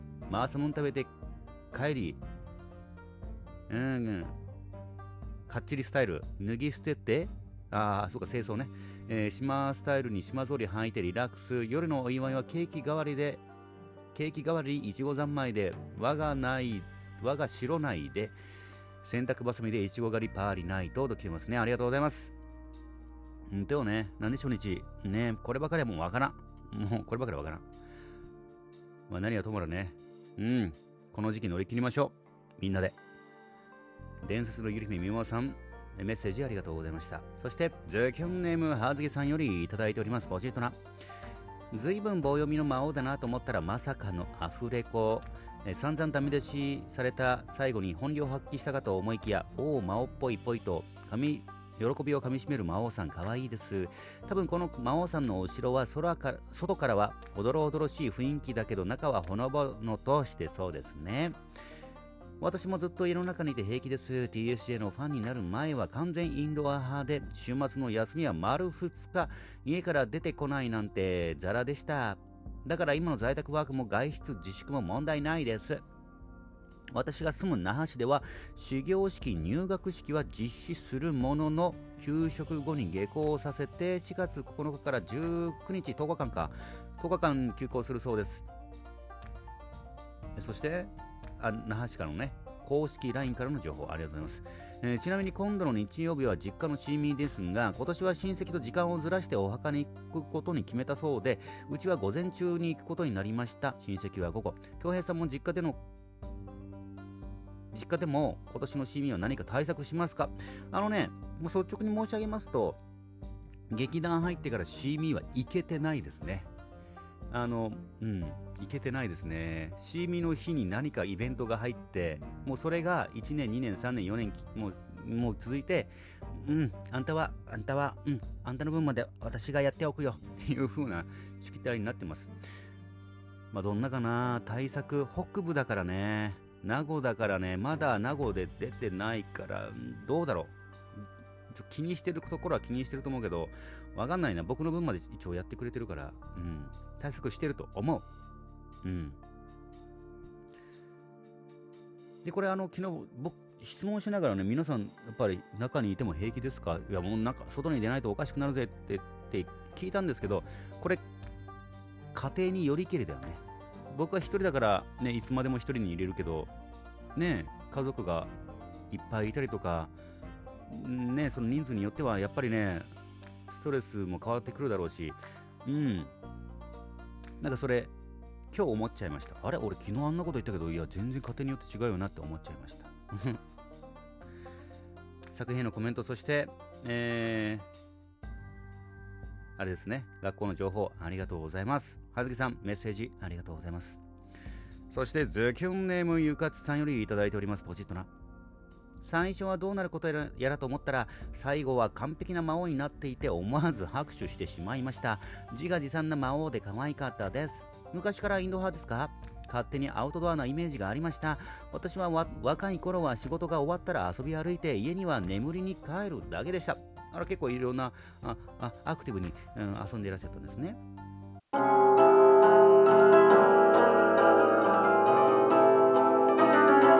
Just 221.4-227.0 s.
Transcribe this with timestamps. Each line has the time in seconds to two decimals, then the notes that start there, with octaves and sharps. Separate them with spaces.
221.53 C3 F3 G#3 C#4 C#5
221.97 C3 F3 G#3 E4 E5
222.42 C3 F3 G#3
222.86 C3 F3 G#3 E5
222.99 F5
223.12 E4 E5
223.30 A2 E3 G3 A#3
223.74 A2 E3 G3 A#3
224.17 A2 E3 G3 A#3
224.39 D#4 D#5
224.61 A2 E3 G3 A#3
224.74 E5
224.84 F4 F5
225.06 C3 E3 A3 D#5
225.17 D5
225.28 D#4 D#5
225.50 C3 E3 A3 E4 E5
225.94 C3 E3 A3
226.28 D5
226.38 C3 E3 A3 D#4 D#5
226.53 D4 D5
226.67 C#4 C#5
226.81 C3 E3 E4 E5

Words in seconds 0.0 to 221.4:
マーサモン食べて帰り、うん、うん、かっちりスタイル、脱ぎ捨てて、ああ、そうか、清掃ね。えー、島スタイルに島ぞり履いてリラックス。夜のお祝いはケーキ代わりで、ケーキ代わりいちご三昧で、我がない、我が白ないで、洗濯ばさみでいちご狩りパーリナイトと来てますね。ありがとうございます。んでもね、なんで初日、ね、こればかりはもうわからん。もうこればかりはわからん。まあ何はともらね、うん、この時期乗り切りましょう。みんなで。伝説のゆりひめみまさん、メッセージありがとうございました。そして、ズキュンネームはずきさんよりいただいております。ポジットな。ずいぶん棒読みの魔王だなと思ったらまさかのアフレコ。え散々ダメ出しされた最後に本領発揮したかと思いきや、おお、魔王っぽいぽいと、髪喜びをかみしめる魔王さんかわいいです多分この魔王さんのお城は空から外からはおどろおどろしい雰囲気だけど中はほのぼのとしてそうですね私もずっと家の中にいて平気です。TSJ のファンになる前は完全インドア派で週末の休みは丸2日 家から出てこないなんてザラでした。だから今の在宅ワークも外出自粛も問題ないです。私が住む那覇市では 始業式、入学式は実施するものの給食後に下校させて4月9日から19日10日間か 10日間休校するそうです。そしてあ那覇市からのね 公式 LINE からの情報ありがとうございます、えー、ちなみに今度の日曜日は実家のシーミーですが今年は親戚と時間をずらしてお墓に行くことに決めたそうでうちは午前中に行くことになりました。親戚は午後。恭平さんも実家での実家でも今年の市民は何か対策しますか？あのね、もう率直に申し上げますと、劇団入ってから c ミは行けてないですね。あの、うん、行けてないですね。c ミの日に何かイベントが入って、もうそれが1年、2年、3年、4年、もうもう続いて、うんあんたはあんたはうんあんたの分まで私がやっておくよ。っていう風なしきたりになってます。まあどんなかな？対策北部だからね。名護だからね。まだ名護で出てないからどうだろう。気にしてるところは気にしてると思うけどわかんないな。僕の分まで一応やってくれてるからうん。対策してると思う。うん。でこれあの昨日僕質問しながらね皆さんやっぱり中にいても平気ですか？いやもうなんか外に出ないとおかしくなるぜってって聞いたんですけどこれ家庭によりけりだよね。僕は一人だからねいつまでも一人に入れるけどね家族がいっぱいいたりとかねその人数によってはやっぱりねストレスも変わってくるだろうしうん。なんかそれ今日思っちゃいました。あれ俺昨日あんなこと言ったけどいや全然家庭によって違うよなって思っちゃいました。作品のコメントそしてえー、あれですね。学校の情報ありがとうございます。はずきさんメッセージありがとうございます。そしてズキュンネームゆかつさんよりいただいております。ポチッとな。最初はどうなることやらと思ったら最後は完璧な魔王になっていて思わず拍手してしまいました。自画自賛な魔王で可愛かったです。昔からインド派ですか？勝手にアウトドアなイメージがありました。私は若い頃は仕事が終わったら遊び歩いて家には眠りに帰るだけでした。あら結構いろんなああアクティブに、うん、遊んでいらっしゃったんですね。